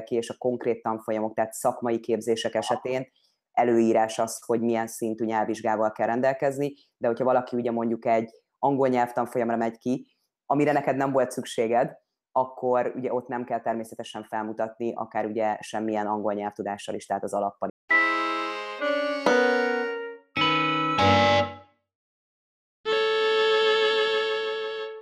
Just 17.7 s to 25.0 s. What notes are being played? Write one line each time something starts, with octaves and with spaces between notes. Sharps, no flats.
G#3 E4 C5 B6
C#4 D4 C#5
B3 A#4
D#3 C#4 B4 E6
G2 A#3 D5 G#5
A4 C#5